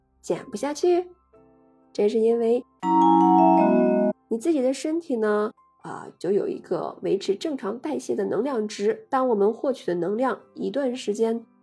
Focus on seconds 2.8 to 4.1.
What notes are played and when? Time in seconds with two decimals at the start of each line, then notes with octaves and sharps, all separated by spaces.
2.83 F#3 C#4 E4 A#5
3.02 G#5
3.21 F#5
3.38 E5
3.57 G#3 B3 F#4 D#5